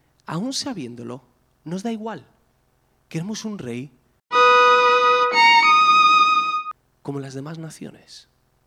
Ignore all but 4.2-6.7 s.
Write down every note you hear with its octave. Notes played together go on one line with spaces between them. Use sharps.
B4 D#6
A#5 C#7
D#6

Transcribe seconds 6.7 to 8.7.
como las demás naciones.